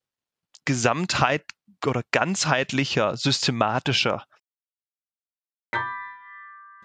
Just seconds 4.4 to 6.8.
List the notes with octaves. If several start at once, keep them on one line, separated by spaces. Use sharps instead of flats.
B5 D6 G6 A6 B6